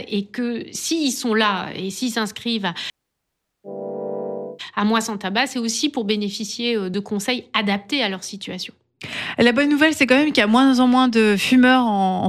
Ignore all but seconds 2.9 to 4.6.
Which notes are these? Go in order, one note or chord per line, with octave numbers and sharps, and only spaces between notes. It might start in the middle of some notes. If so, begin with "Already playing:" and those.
D3 G3 A3 A#3 E4 B4